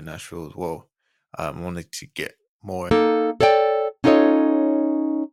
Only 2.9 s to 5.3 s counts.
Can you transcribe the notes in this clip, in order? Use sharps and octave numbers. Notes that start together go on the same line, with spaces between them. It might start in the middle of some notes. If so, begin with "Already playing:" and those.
A#3 D#4 A4
A4 C#5 D5 F#5 G5
C#4 D#4 F4 A4 C#5 D#5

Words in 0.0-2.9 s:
in Nashville as well. Um, I wanted to get more